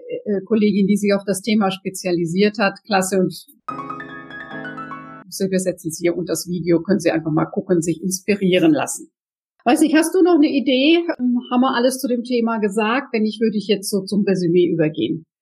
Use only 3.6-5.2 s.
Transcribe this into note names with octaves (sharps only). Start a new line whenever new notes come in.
C#3 E3 C4 D#6
C#6
D#6
A6
G#6
G#6
A6
D#3 A3 C4 G#6
F#6
E6
C#6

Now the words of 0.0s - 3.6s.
äh, Kollegin, die sich auf das Thema spezialisiert hat, klasse und